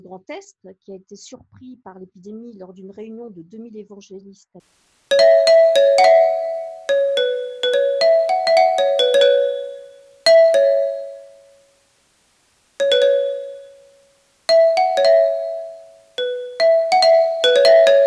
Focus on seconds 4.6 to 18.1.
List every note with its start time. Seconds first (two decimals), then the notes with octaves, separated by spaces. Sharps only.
5.11 C#5
5.19 E5
5.47 E5
5.76 C#5
5.98 F#5
6.04 E5
6.89 C#5
7.17 B4
7.63 B4
7.74 C#5
8.01 E5
8.29 F#5
8.47 E5
8.57 F#5
8.78 C#5
8.99 B4
9.14 C#5
9.21 B4
10.26 E5
10.54 C#5
12.80 C#5
12.92 B4
13.02 C#5
14.49 E5
14.77 F#5
14.97 C#5
15.05 E5
16.18 B4
16.60 E5
16.92 F#5
17.02 E5
17.44 B4
17.56 C#5
17.65 E5
17.87 C#5